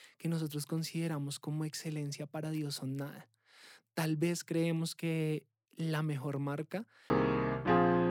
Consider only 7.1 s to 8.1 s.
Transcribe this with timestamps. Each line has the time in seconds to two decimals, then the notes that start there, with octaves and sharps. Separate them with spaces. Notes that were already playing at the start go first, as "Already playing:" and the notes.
Already playing: C2 C3 D#3 A#3 G#4
7.65 A#1 A#2 F3 C4 G#4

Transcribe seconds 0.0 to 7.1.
que nosotros consideramos como excelencia para Dios son nada Tal vez creemos que la mejor marca